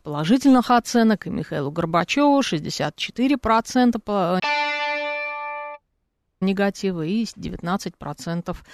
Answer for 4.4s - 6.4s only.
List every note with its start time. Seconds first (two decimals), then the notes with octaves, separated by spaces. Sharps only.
4.44 D5 A5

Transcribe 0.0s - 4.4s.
положительных оценок, и Михаилу Горбачеву 64%